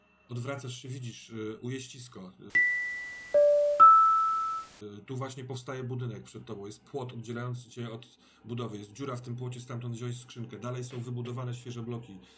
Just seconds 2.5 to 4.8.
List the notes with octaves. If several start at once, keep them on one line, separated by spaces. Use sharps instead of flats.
B6
D5
E6